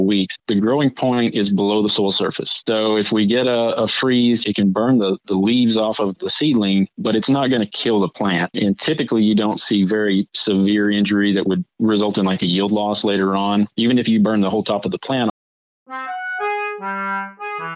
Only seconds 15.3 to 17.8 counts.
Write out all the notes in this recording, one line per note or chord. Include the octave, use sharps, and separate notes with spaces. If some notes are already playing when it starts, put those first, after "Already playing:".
C4
F#5
G#4
G3
G#4
E3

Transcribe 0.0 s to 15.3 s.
weeks, the growing point is below the soil surface. So if we get a, a freeze, it can burn the, the leaves off of the seedling, but it's not going to kill the plant. And typically you don't see very severe injury that would result in like a yield loss later on. Even if you burn the whole top of the plant